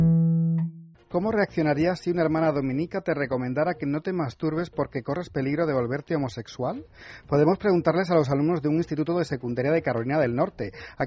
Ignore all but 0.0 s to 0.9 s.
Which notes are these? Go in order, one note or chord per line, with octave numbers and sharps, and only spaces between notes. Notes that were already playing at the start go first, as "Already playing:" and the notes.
Already playing: E3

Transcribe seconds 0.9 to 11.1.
¿Cómo reaccionarías si una hermana dominica te recomendara que no te masturbes porque corres peligro de volverte homosexual? Podemos preguntarles a los alumnos de un instituto de secundaria de Carolina del Norte, a